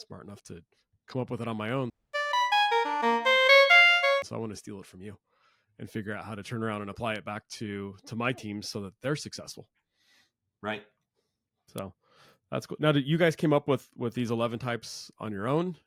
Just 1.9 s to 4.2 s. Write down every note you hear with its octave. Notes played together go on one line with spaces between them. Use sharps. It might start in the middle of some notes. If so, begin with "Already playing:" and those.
D5
B5
G#5
A#4
D4
A#3
C5
C#5
F5
C#5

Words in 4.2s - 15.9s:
So I want to steal it from you and figure out how to turn around and apply it back to to my team so that they're successful. Right. So that's cool. Now, you guys came up with with these eleven types on your own?